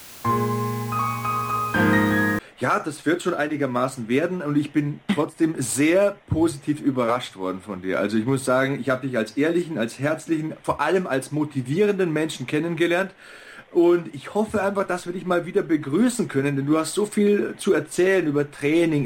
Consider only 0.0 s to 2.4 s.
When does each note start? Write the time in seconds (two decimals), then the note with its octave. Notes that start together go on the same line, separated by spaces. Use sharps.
0.24 A#2 G#3 C6
0.92 D#6
0.99 C#6
1.25 D#6
1.49 D#6
1.74 G#2 F3 A#3 G6
1.93 A#6
2.11 G#6